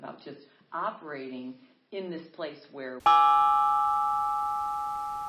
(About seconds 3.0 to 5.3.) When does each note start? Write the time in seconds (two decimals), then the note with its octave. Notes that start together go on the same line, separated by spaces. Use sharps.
3.06 G#5 D6 E6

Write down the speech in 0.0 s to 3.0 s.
about just operating in this place where